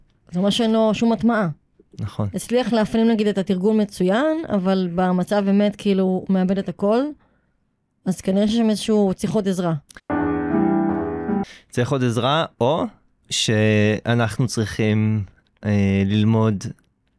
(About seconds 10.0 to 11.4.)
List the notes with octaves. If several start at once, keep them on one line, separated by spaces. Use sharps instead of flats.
E2 D4
E3 G3
E2
G3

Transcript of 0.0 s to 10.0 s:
זה אומר שאין לו שום הטמעה. נכון. הצליח להפנים נגיד את התרגול מצוין, אבל במצב אמת כאילו הוא מאבד את הכל, אז כנראה שיש שם איזשהו, צריך עוד עזרה.